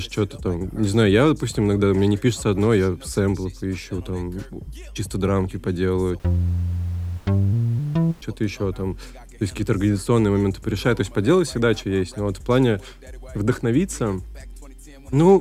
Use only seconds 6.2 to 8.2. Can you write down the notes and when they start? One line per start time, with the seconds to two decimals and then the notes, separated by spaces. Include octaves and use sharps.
6.25 F2
7.27 G2
7.53 A#2
7.79 D3
7.95 E3